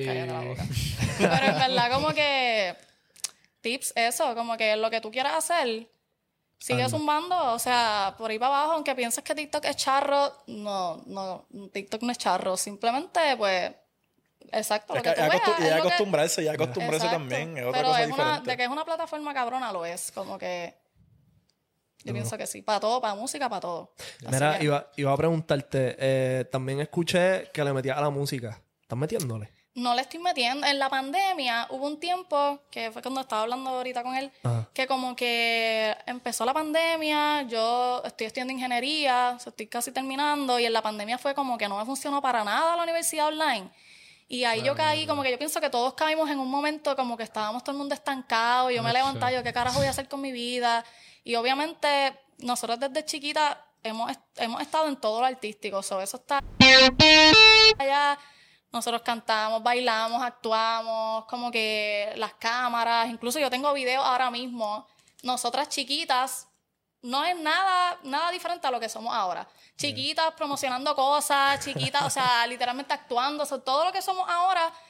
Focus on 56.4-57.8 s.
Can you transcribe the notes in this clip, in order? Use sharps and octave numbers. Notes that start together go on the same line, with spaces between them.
C4
D#4
A4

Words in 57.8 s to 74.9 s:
allá. Nosotros cantamos, bailamos, actuamos, como que las cámaras, incluso yo tengo videos ahora mismo, nosotras chiquitas, no es nada, nada diferente a lo que somos ahora. Chiquitas promocionando cosas, chiquitas, o sea, literalmente actuando, o sea, todo lo que somos ahora